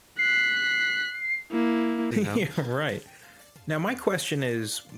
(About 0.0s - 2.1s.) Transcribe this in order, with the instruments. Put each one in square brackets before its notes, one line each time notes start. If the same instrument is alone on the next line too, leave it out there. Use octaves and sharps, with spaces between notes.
[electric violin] F#6 B6 [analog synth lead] C7
[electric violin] A#3 E4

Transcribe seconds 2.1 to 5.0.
You know? yeah, right. Now, my question is,